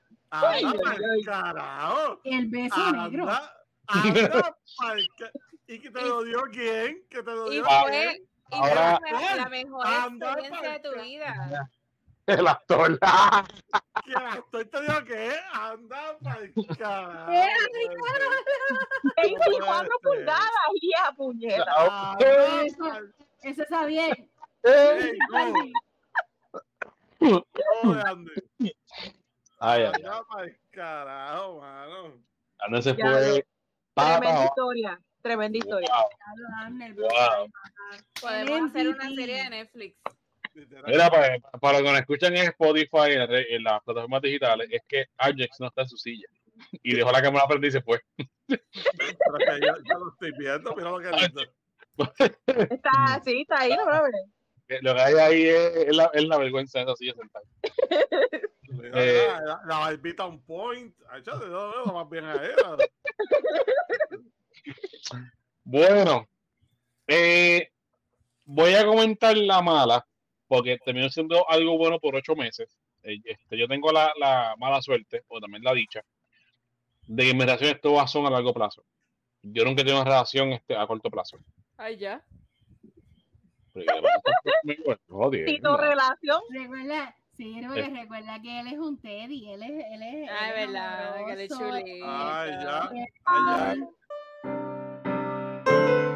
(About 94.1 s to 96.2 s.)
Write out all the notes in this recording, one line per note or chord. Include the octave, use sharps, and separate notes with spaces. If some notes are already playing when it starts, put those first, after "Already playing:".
Already playing: D5
C3 G3 D4
C3 G3 D4
D3 A3 C4 C5
B4